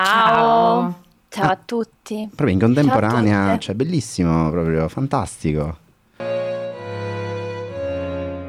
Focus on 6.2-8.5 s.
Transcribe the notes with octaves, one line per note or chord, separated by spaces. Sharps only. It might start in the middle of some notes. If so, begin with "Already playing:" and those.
Already playing: A#2 F3 G#3 C#5
G#2 F3 G#3 B4
F2 C#3 F3 G#3 C#5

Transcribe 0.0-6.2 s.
Ciao Ah. a tutti. Proprio in contemporanea, cioè bellissimo, proprio fantastico.